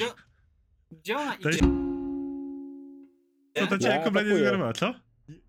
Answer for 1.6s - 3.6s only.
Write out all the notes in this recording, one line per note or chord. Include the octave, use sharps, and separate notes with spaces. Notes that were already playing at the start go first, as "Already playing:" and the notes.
C#4 F4